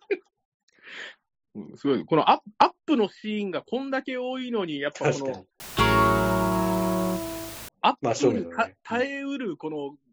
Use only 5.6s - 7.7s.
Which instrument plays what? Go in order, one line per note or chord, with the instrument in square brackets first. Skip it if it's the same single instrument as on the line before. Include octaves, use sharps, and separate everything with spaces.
[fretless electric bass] A1 [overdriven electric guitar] F#3 [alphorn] E4 [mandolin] G#4 A#4 C#5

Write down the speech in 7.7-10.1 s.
アップにた耐えうるこの